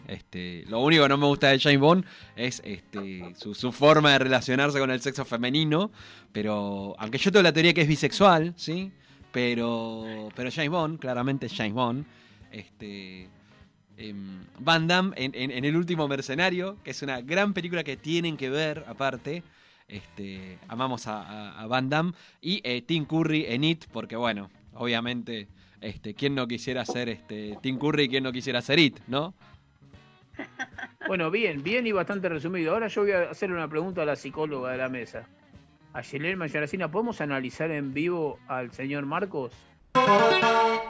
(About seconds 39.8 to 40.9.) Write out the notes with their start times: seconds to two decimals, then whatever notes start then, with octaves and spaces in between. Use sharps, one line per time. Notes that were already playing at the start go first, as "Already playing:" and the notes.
39.95 B3
40.07 G3
40.18 A3
40.30 F#4
40.42 A3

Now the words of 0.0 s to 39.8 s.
Este, lo único que no me gusta de James Bond es este, su, su forma de relacionarse con el sexo femenino, pero aunque yo tengo la teoría que es bisexual, ¿sí? Pero, pero James Bond, claramente es James Bond, este, em, Van Damme en El Último Mercenario, que es una gran película que tienen que ver aparte. Este, amamos a, a- a Van Damme. Y eh, Tim Curry en It, porque bueno, obviamente, este, ¿quién no quisiera ser este, Tim Curry y quién no quisiera ser It, no? Bueno, bien, bien y bastante resumido. Ahora yo voy a hacer una pregunta a la psicóloga de la mesa. A Yelén Mayaracina, ¿podemos analizar en vivo al señor Marcos?